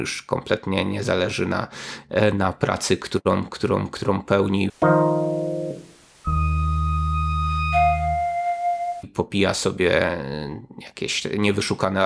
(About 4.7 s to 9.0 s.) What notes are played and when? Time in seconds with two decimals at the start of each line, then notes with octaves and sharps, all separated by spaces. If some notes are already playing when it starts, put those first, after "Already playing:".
4.82 D#3 F3 D#4
6.27 D#2 D#6
7.73 F5